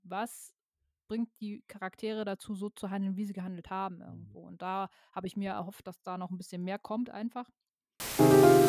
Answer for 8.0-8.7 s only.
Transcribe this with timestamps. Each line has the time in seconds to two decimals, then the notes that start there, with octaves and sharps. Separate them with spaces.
8.19 C3 D#3 G#4
8.31 G4
8.43 F4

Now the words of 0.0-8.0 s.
Was bringt die Charaktere dazu, so zu handeln, wie sie gehandelt haben Mhm. irgendwo. Und da habe ich mir erhofft, dass da noch ein bisschen mehr kommt einfach.